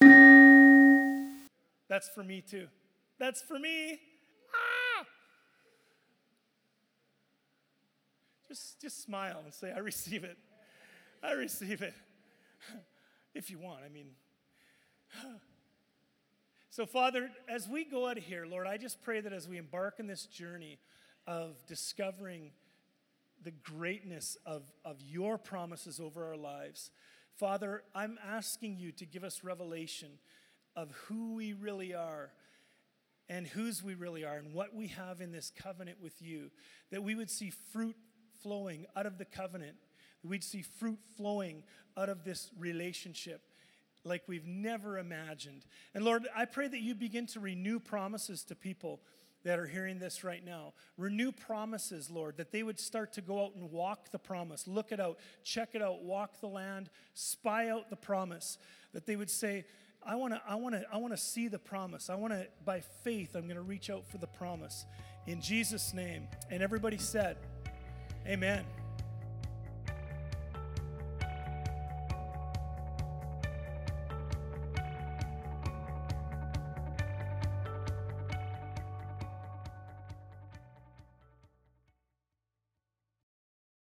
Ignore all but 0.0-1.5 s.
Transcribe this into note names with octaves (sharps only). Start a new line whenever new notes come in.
C#4 A#6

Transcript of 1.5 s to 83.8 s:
That's for me too. That's for me. Ah! Just, just smile and say, I receive it. I receive it. if you want, I mean. So, Father, as we go out of here, Lord, I just pray that as we embark on this journey of discovering the greatness of, of your promises over our lives, Father, I'm asking you to give us revelation of who we really are and whose we really are and what we have in this covenant with you, that we would see fruit flowing out of the covenant. that We'd see fruit flowing out of this relationship like we've never imagined. And Lord, I pray that you begin to renew promises to people that are hearing this right now. Renew promises, Lord, that they would start to go out and walk the promise, look it out, check it out, walk the land, spy out the promise. That they would say, I want to I want to I want to see the promise. I want to by faith I'm going to reach out for the promise in Jesus name. And everybody said, Amen.